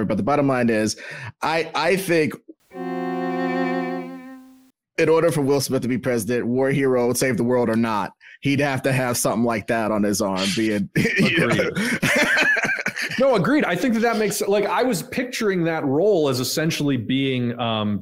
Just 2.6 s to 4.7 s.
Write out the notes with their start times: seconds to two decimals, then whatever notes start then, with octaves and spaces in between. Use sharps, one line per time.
2.74 F3 C4 F#4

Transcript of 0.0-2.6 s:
But the bottom line is, I I think